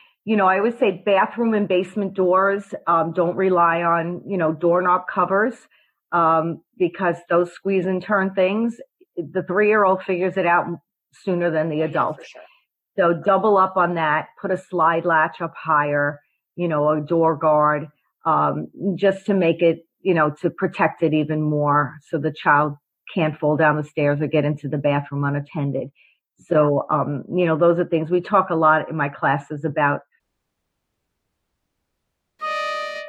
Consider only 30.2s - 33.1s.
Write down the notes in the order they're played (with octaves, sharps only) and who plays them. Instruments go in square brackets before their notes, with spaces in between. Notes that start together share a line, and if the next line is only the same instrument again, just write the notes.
[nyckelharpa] D5 D#5 [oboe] D#6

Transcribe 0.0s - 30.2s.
you know, I always say bathroom and basement doors, um, don't rely on, you know, doorknob covers, um, because those squeeze and turn things, the three year old figures it out sooner than the adult. Sure. So double up on that, put a slide latch up higher, you know, a door guard, um, just to make it, you know, to protect it even more so the child can't fall down the stairs or get into the bathroom unattended. So, um, you know, those are things we talk a lot in my classes about